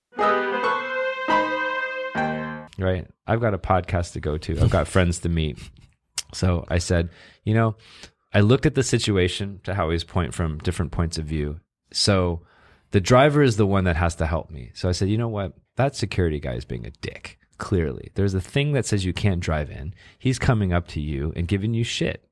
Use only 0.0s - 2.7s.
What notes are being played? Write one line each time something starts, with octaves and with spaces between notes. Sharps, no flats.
B3 G4 G#4 D#5 E6
A4 B4 C5 C#6
D#4 B5 C6
D#2 G5